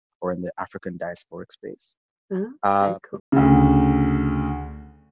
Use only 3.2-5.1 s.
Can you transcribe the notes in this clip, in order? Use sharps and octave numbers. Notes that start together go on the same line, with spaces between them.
D2 C#3